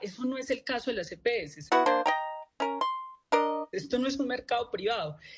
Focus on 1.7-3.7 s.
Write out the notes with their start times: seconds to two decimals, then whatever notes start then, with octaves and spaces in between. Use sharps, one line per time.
1.72 B3 E4 F#4 F#5
1.86 A#3 D4 C5
2.06 D#5 G5 A#5
2.60 C#4 A#4
2.81 C6
3.32 D4 A#4 D#5